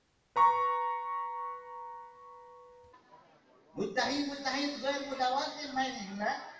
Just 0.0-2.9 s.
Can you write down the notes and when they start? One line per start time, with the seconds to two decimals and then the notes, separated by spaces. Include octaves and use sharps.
0.36 B4 A#5 C#6